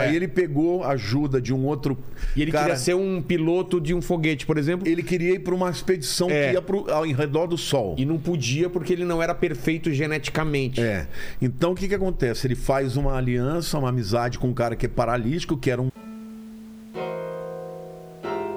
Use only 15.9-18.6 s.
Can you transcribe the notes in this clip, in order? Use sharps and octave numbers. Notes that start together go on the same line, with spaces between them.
A3
E3 F#4 A#4 C5 D#5
G#2 E4 F4 G4 E5 A#5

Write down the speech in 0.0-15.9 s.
Aí ele pegou ajuda de um outro. E ele cara, queria ser um piloto de um foguete, por exemplo. Ele queria ir para uma expedição É. que ia pro, ao redor do Sol. E não podia porque ele não era perfeito geneticamente. É. Então o que, que acontece? Ele faz uma aliança, uma amizade com um cara que é paralítico, que era um